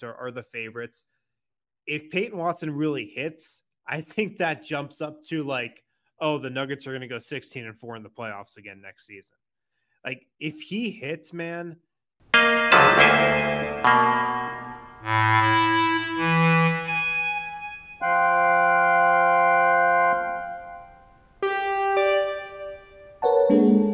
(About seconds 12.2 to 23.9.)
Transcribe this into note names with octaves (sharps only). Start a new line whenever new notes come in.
A#3 D#5 F5
C#2 D3 F3 F#3 B4 A5
D2 A#3 E4 C5 G#5
B2 A#3
A2
E4
E3
G#5
F3 F5 G5 C6 F#6
G4
D5
A#4 B4 C#5 F#5 A5
G#3 A#3 D4 G#4 A4